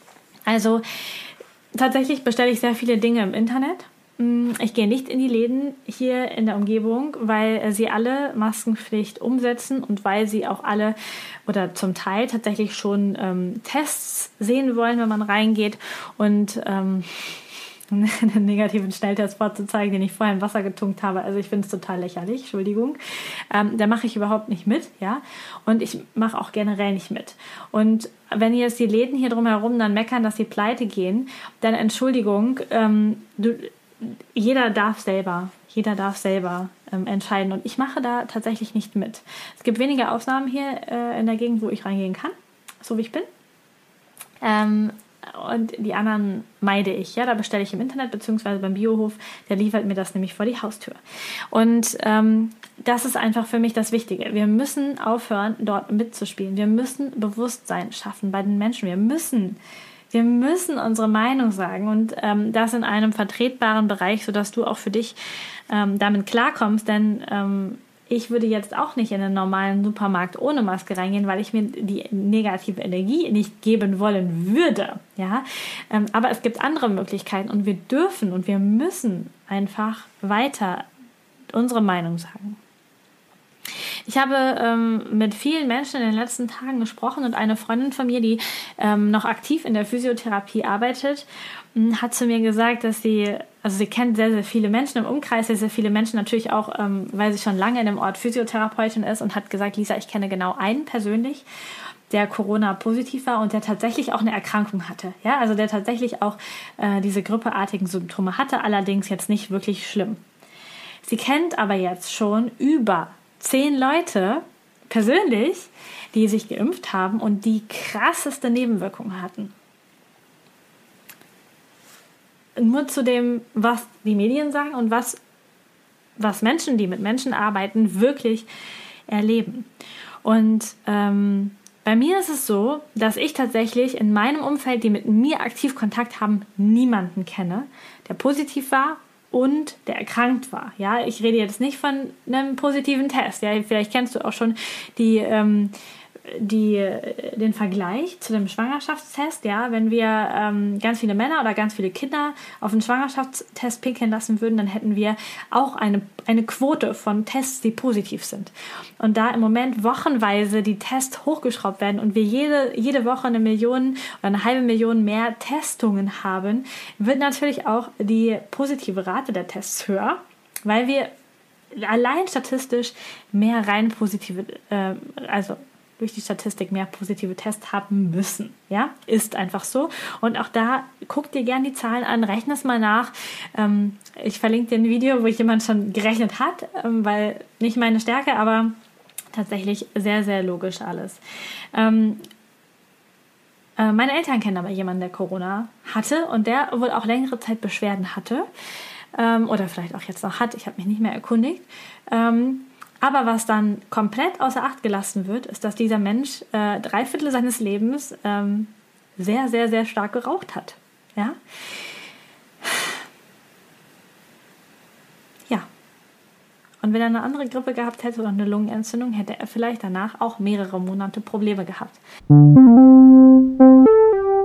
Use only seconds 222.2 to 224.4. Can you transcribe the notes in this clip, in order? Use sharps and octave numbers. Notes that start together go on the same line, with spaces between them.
D3
C4
A#3
C4
C4
A4
G4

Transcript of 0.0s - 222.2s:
Also tatsächlich bestelle ich sehr viele Dinge im Internet. Mm, ich gehe nicht in die Läden hier in der Umgebung, weil sie alle Maskenpflicht umsetzen und weil sie auch alle oder zum Teil tatsächlich schon ähm, Tests sehen wollen, wenn man reingeht. Und ähm, einen negativen Schnelltest vorzuzeigen, den ich vorher in Wasser getunkt habe. Also ich finde es total lächerlich, Entschuldigung. Ähm, da mache ich überhaupt nicht mit, ja. Und ich mache auch generell nicht mit. Und wenn jetzt die Läden hier drumherum dann meckern, dass sie pleite gehen, dann Entschuldigung, ähm, du, jeder darf selber, jeder darf selber ähm, entscheiden. Und ich mache da tatsächlich nicht mit. Es gibt wenige Ausnahmen hier äh, in der Gegend, wo ich reingehen kann, so wie ich bin. Ähm, und die anderen meide ich. Ja, da bestelle ich im Internet beziehungsweise beim Biohof. Der liefert mir das nämlich vor die Haustür. Und ähm, das ist einfach für mich das Wichtige. Wir müssen aufhören, dort mitzuspielen. Wir müssen Bewusstsein schaffen bei den Menschen. Wir müssen wir müssen unsere Meinung sagen und ähm, das in einem vertretbaren Bereich, sodass du auch für dich ähm, damit klarkommst. Denn ähm, ich würde jetzt auch nicht in einen normalen Supermarkt ohne Maske reingehen, weil ich mir die negative Energie nicht geben wollen würde. Ja, ähm, aber es gibt andere Möglichkeiten und wir dürfen und wir müssen einfach weiter unsere Meinung sagen. Ich habe ähm, mit vielen Menschen in den letzten Tagen gesprochen und eine Freundin von mir, die ähm, noch aktiv in der Physiotherapie arbeitet, hat zu mir gesagt, dass sie, also sie kennt sehr, sehr viele Menschen im Umkreis, sehr, sehr viele Menschen natürlich auch, ähm, weil sie schon lange in dem Ort Physiotherapeutin ist und hat gesagt, Lisa, ich kenne genau einen persönlich der Corona positiv war und der tatsächlich auch eine Erkrankung hatte. Ja, also der tatsächlich auch äh, diese grippeartigen Symptome hatte, allerdings jetzt nicht wirklich schlimm. Sie kennt aber jetzt schon über zehn Leute persönlich, die sich geimpft haben und die krasseste Nebenwirkungen hatten. Nur zu dem, was die Medien sagen und was, was Menschen, die mit Menschen arbeiten, wirklich erleben. Und ähm, bei mir ist es so, dass ich tatsächlich in meinem Umfeld, die mit mir aktiv Kontakt haben, niemanden kenne, der positiv war und der erkrankt war. Ja, ich rede jetzt nicht von einem positiven Test. Ja, vielleicht kennst du auch schon die ähm, die, den Vergleich zu dem Schwangerschaftstest, ja, wenn wir ähm, ganz viele Männer oder ganz viele Kinder auf den Schwangerschaftstest pinkeln lassen würden, dann hätten wir auch eine, eine Quote von Tests, die positiv sind. Und da im Moment wochenweise die Tests hochgeschraubt werden und wir jede, jede Woche eine Million oder eine halbe Million mehr Testungen haben, wird natürlich auch die positive Rate der Tests höher, weil wir allein statistisch mehr rein positive, äh, also durch die Statistik mehr positive Tests haben müssen. Ja, ist einfach so. Und auch da guck dir gerne die Zahlen an, rechne es mal nach. Ähm, ich verlinke dir ein Video, wo jemand schon gerechnet hat, ähm, weil nicht meine Stärke, aber tatsächlich sehr, sehr logisch alles. Ähm, Äh, meine Eltern kennen aber jemanden, der Corona hatte und der wohl auch längere Zeit Beschwerden hatte ähm, oder vielleicht auch jetzt noch hat. Ich habe mich nicht mehr erkundigt. Ähm, aber was dann komplett außer Acht gelassen wird, ist, dass dieser Mensch äh, drei Viertel seines Lebens ähm, sehr, sehr, sehr stark geraucht hat. Ja. Ja. Und wenn er eine andere Grippe gehabt hätte oder eine Lungenentzündung, hätte er vielleicht danach auch mehrere Monate Probleme gehabt,